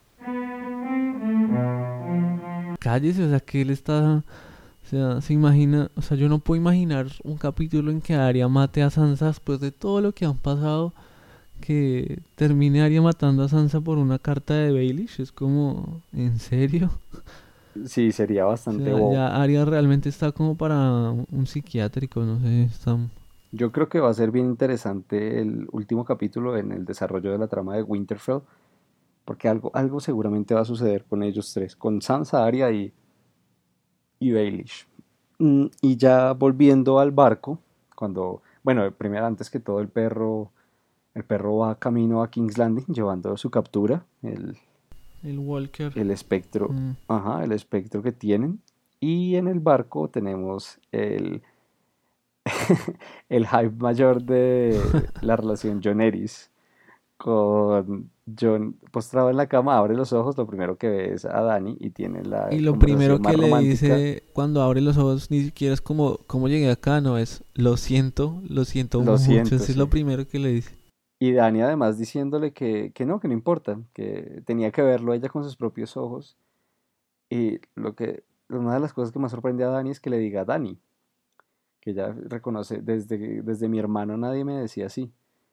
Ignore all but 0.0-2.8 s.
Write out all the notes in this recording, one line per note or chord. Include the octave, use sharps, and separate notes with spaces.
B3
C4
A3
B2
F3
F3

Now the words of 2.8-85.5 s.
cállese, o sea, que él está... O sea, se imagina, o sea, yo no puedo imaginar un capítulo en que Arya mate a Sansa después de todo lo que han pasado que termine Arya matando a Sansa por una carta de Baelish. Es como, ¿en serio? Sí, sería bastante o Ya Arya realmente está como para un psiquiátrico, no sé. Está... Yo creo que va a ser bien interesante el último capítulo en el desarrollo de la trama de Winterfell. Porque algo, algo seguramente va a suceder con ellos tres. Con Sansa, Arya y, y Baelish. Mm, y ya volviendo al barco, cuando, bueno, primero antes que todo el perro el perro va camino a King's Landing llevando su captura, el, el Walker. El espectro, mm. ajá, el espectro que tienen. Y en el barco tenemos el, el hype mayor de la relación John Eris con John postrado en la cama, abre los ojos, lo primero que ve es a Dani y tiene la... Y lo primero que le dice cuando abre los ojos ni siquiera es como, ¿cómo llegué acá? No, es, lo siento, lo siento lo mucho, siento, es lo primero que le dice. Y Dani además diciéndole que, que, no, que no importa, que tenía que verlo ella con sus propios ojos. Y lo que, una de las cosas que más sorprende a Dani es que le diga Dani, que ella reconoce, desde, desde mi hermano nadie me decía así.